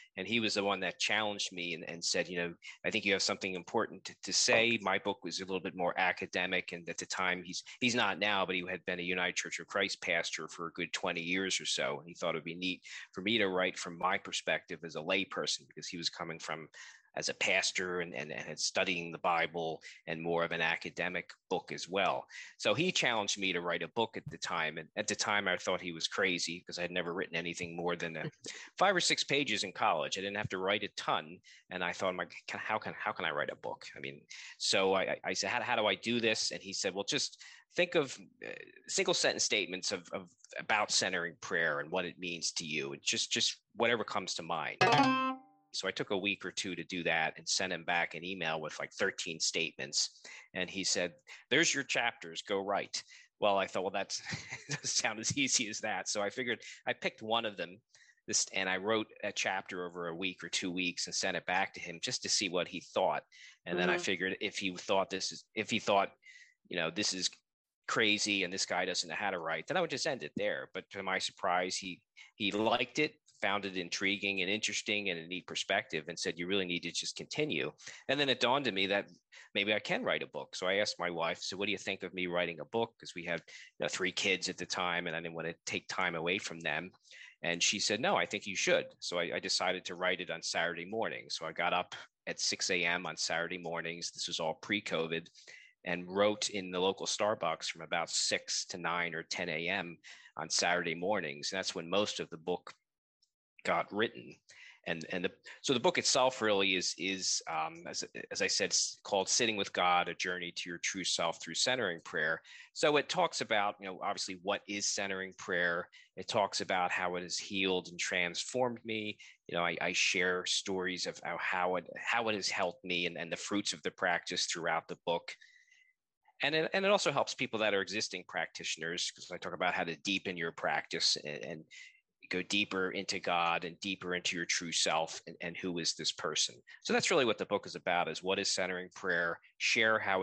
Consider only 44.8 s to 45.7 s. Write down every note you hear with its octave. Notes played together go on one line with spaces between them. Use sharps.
F#3
A#3
D3
C#4
C4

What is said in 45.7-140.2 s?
So i took a week or two to do that and sent him back an email with like 13 statements. And he said there's your chapters go write. Well i thought well that's doesn't sound as easy as that. So i figured i picked one of them this and i wrote a chapter over a week or two weeks and sent it back to him just to see what he thought. And then i Mhm. figured if he thought this is if he thought you know this is crazy and this guy doesn't know how to write then i would just end it there but to my surprise he he liked it found it intriguing and interesting and a neat perspective and said, you really need to just continue. And then it dawned on me that maybe I can write a book. So I asked my wife, so what do you think of me writing a book? Because we had you know, three kids at the time and I didn't want to take time away from them. And she said, no, I think you should. So I, I decided to write it on Saturday morning. So I got up at 6 a.m. on Saturday mornings. This was all pre COVID and wrote in the local Starbucks from about 6 to 9 or 10 a.m. on Saturday mornings. And that's when most of the book got written and and the, so the book itself really is is um, as, as I said called sitting with God a journey to your true self through centering prayer so it talks about you know obviously what is centering prayer it talks about how it has healed and transformed me you know I, I share stories of how, how it how it has helped me and, and the fruits of the practice throughout the book and it, and it also helps people that are existing practitioners because I talk about how to deepen your practice and, and, go deeper into God and deeper into your true self and, and, who is this person. So that's really what the book is about is what is centering prayer, share how